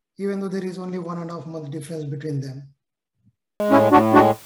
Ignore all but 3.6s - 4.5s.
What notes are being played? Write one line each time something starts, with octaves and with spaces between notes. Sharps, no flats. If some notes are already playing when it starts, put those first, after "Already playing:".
Already playing: G#3
A2 C#4 E4
A2 D4 F#4
G#3 D4 F#4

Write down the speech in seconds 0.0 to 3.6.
even though there is only one and a half month difference between them.